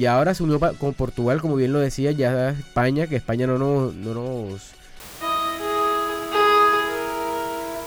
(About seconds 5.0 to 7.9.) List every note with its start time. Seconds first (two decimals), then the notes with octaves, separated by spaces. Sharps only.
5.21 E4 D#5
5.60 G#4
6.32 G#4
6.87 A#4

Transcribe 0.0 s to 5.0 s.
Y ahora se unió con Portugal, como bien lo decía, ya España, que España no nos, no nos